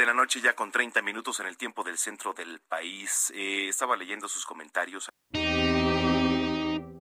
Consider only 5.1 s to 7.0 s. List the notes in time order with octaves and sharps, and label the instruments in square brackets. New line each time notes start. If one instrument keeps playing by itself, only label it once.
[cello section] E2 C4 G4 [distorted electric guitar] D#4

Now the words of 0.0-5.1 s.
de la noche ya con 30 minutos en el tiempo del centro del país. Eh, estaba leyendo sus comentarios